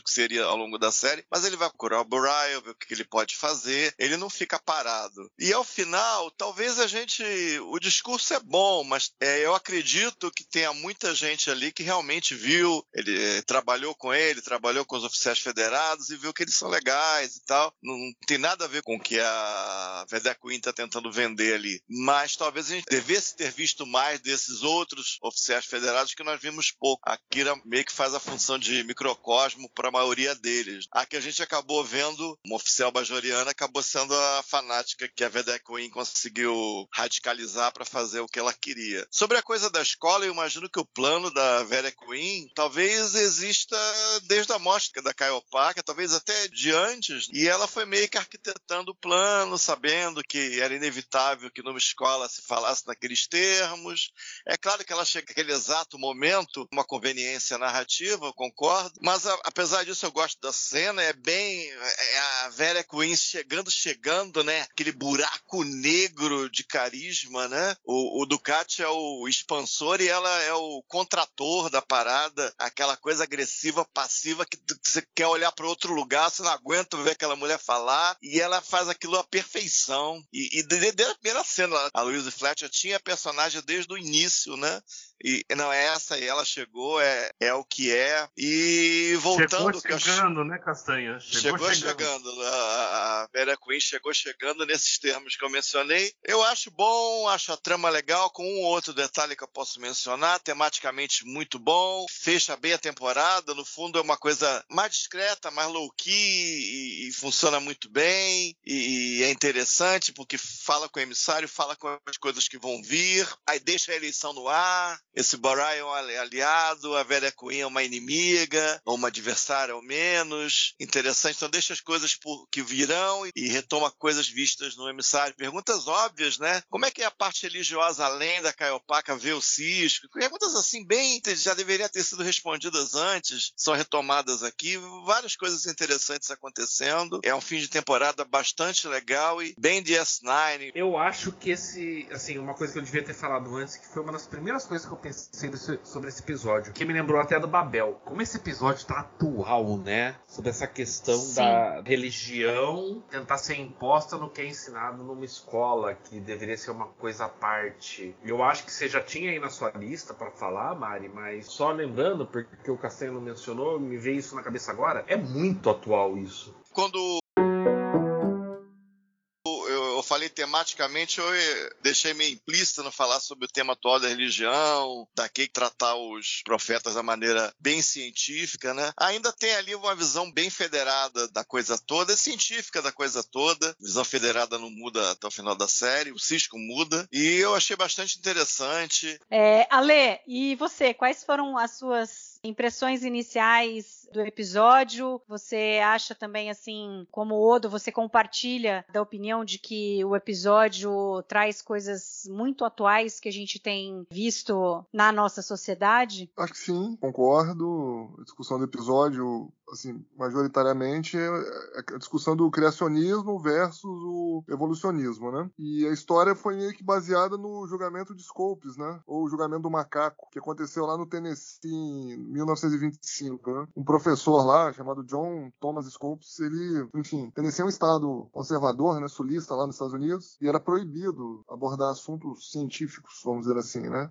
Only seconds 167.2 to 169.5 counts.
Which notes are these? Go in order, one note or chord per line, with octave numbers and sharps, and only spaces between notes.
F#3
B3
E3
G3